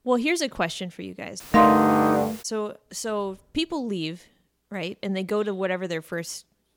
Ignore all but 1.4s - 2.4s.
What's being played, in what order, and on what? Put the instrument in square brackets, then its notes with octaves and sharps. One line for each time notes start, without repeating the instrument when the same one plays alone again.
[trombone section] G2 D3 [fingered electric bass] A3 [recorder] D#4 [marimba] A#4 F5 C6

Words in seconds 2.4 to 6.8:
So, so people leave, right, and they go to whatever their first